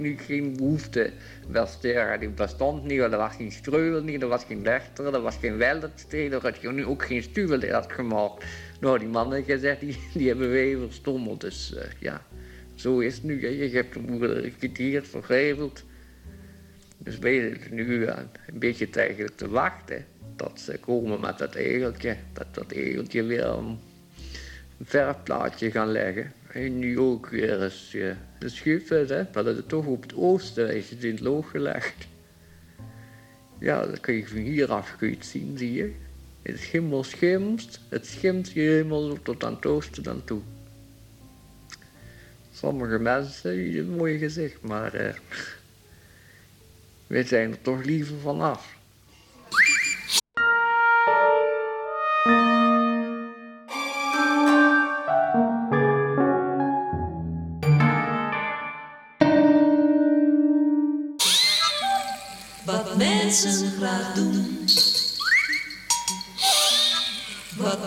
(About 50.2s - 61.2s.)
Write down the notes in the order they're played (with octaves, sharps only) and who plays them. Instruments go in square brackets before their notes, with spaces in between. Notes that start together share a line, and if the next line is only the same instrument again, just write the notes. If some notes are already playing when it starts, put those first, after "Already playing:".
[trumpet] A#4 [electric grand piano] F6 A#6
[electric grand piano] A4 D5 A5
[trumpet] D#5
[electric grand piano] A#3 A6
[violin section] C#4 G#5 D6
[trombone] D4 [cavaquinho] A4 [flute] G6
[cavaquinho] C#5 D5 G5
[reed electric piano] E5 F#5 G5
A#3
C#3 G#4 B4 D6 G#6 A6
C#4 F#4
G#5
E2
[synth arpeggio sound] D3 D#3 D7
[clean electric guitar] G#3 A4 [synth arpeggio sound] A#3
[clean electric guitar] D4 D5
D4 D#4